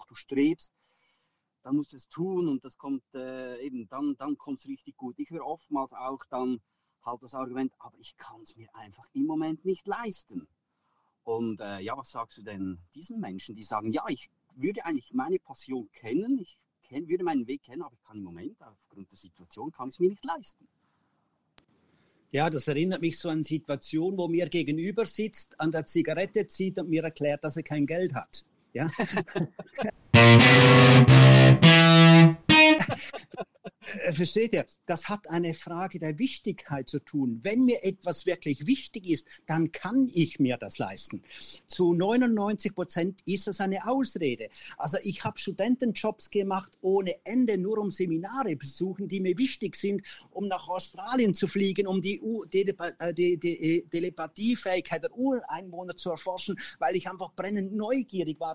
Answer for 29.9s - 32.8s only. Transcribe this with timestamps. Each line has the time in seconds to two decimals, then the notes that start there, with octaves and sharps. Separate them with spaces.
30.14 A#2
30.39 C3 B3
31.08 C2
31.63 E3
32.50 D#4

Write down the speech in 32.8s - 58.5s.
Äh, versteht ihr? Das hat eine Frage der Wichtigkeit zu tun. Wenn mir etwas wirklich wichtig ist, dann kann ich mir das leisten. Zu 99 Prozent ist das eine Ausrede. Also ich habe Studentenjobs gemacht ohne Ende, nur um Seminare besuchen, die mir wichtig sind, um nach Australien zu fliegen, um die, äh, die Telepathiefähigkeit der Ureinwohner zu erforschen, weil ich einfach brennend neugierig war,